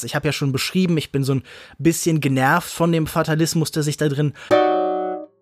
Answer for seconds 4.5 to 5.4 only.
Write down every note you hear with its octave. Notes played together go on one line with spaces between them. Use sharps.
F#3 D#4 D5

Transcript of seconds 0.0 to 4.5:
Ich habe ja schon beschrieben, ich bin so ein bisschen genervt von dem Fatalismus, der sich da drin